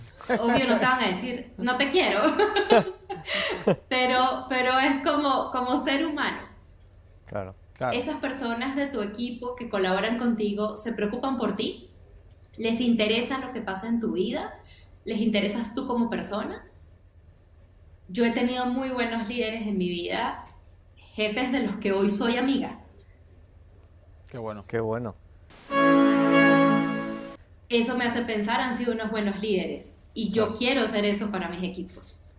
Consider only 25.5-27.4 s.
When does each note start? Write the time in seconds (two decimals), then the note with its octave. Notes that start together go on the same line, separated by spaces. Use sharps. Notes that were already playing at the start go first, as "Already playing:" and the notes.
25.71 E3 A3 C#4 C#5
26.32 C#5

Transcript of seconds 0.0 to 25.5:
obvio no te van a decir, no te quiero. pero, pero es como, como ser humano. Claro, claro. Esas personas de tu equipo que colaboran contigo se preocupan por ti, les interesa lo que pasa en tu vida, les interesas tú como persona. Yo he tenido muy buenos líderes en mi vida, jefes de los que hoy soy amiga. Qué bueno. Qué bueno.